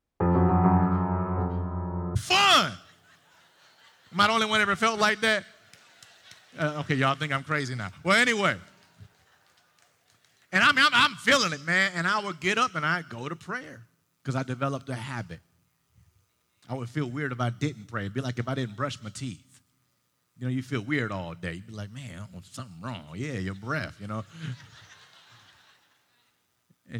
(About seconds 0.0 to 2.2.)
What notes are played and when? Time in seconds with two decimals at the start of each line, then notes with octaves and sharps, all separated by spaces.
0.20 F2 F3
0.34 F#2 F#3
0.49 F#2 F#3
0.64 F#2 F#3
1.37 F2 F3